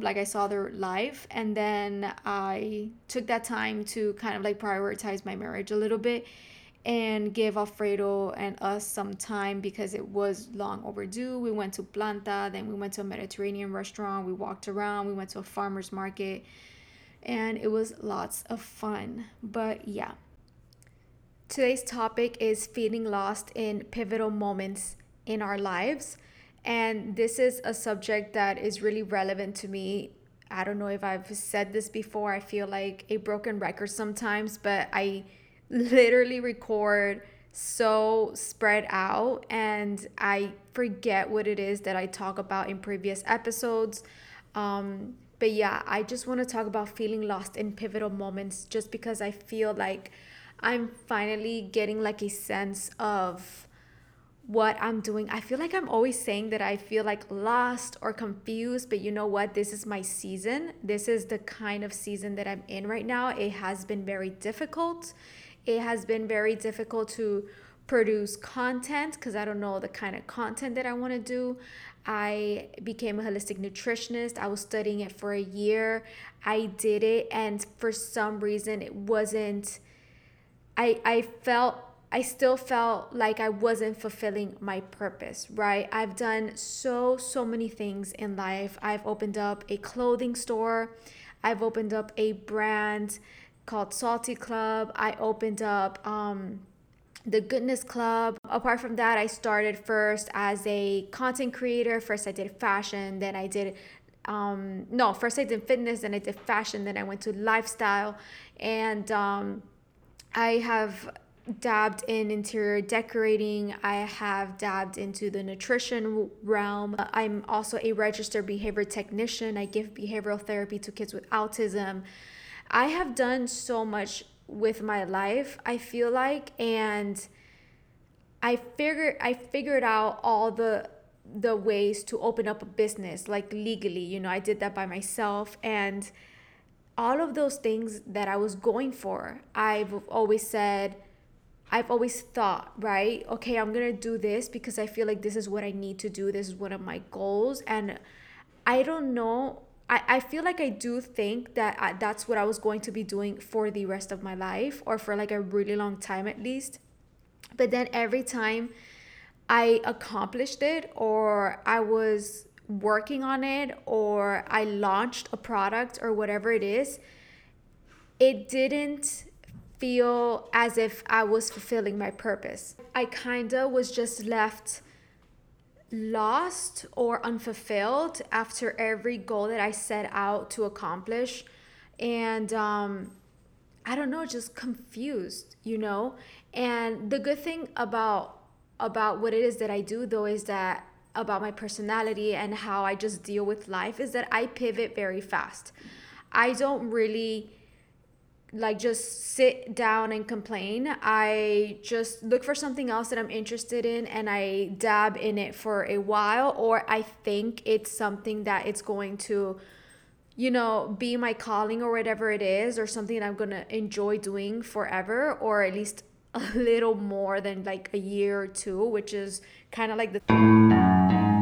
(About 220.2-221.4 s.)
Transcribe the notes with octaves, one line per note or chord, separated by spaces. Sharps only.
A2
F#2
G#2